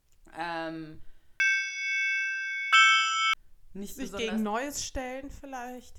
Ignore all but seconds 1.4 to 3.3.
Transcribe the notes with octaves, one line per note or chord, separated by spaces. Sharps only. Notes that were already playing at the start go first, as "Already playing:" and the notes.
Already playing: G6 C#7 E7
E6 G6 C#7 E7 G7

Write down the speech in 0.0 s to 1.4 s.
Ähm,